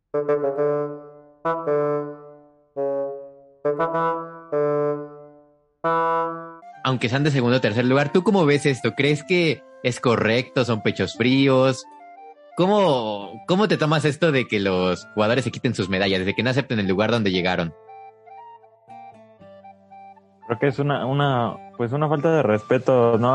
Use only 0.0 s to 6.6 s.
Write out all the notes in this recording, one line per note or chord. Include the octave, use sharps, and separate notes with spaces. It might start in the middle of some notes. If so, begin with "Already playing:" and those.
D3
D3
C#3
D3
E3
D3
C#3
D3
E3
E3
D3
E3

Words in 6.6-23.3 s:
aunque sean de segundo o tercer lugar. ¿Tú cómo ves esto? ¿Crees que es correcto? ¿Son pechos fríos? ¿Cómo, cómo te tomas esto de que los jugadores se quiten sus medallas, de que no acepten el lugar donde llegaron? Creo que es una, una, pues una falta de respeto, ¿no?